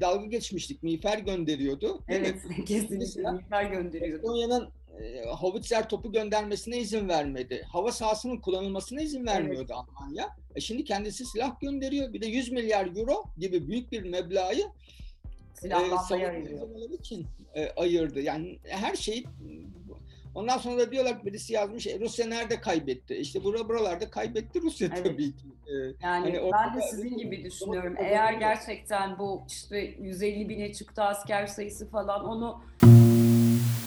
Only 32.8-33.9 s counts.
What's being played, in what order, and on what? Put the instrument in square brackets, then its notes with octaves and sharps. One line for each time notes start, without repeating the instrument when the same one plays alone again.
[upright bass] A#2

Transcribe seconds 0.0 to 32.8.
Dalga geçmiştik. Miğfer gönderiyordu. Evet kesinlikle miğfer gönderiyordu. Estonya'nın e, Howitzer topu göndermesine izin vermedi. Hava sahasının kullanılmasına izin vermiyordu evet. Almanya. E şimdi kendisi silah gönderiyor. Bir de 100 milyar euro gibi büyük bir meblağı silahlanmaya e, ayırıyor. için e, ayırdı. Yani her şey Ondan sonra da diyorlar birisi yazmış e, Rusya nerede kaybetti? İşte bura buralarda kaybetti Rusya evet. tabii ki. Ee, yani hani ben de sizin gibi düşünüyorum. Eğer gerçekten bu işte 150 bine çıktı asker sayısı falan onu